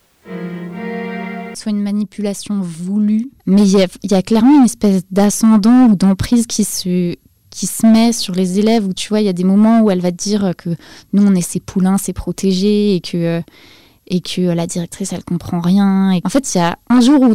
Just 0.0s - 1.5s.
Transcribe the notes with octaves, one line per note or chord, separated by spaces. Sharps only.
F3 F#3 G#3 E4 A#4
F#3 A3 G4 A#4 F5